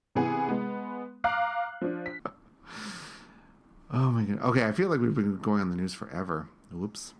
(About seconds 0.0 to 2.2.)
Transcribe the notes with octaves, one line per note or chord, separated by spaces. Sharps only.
C3 E3 B3 G#4
G#3 B3
F5 A#5 D6 F6 F#6 C7
F3 D4
B6